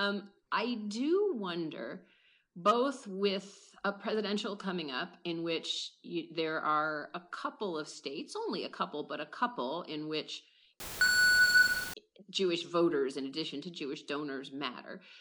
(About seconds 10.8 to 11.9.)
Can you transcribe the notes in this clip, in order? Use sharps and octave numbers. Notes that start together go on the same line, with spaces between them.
F#6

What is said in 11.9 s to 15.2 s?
Jewish voters, in addition to Jewish donors, matter,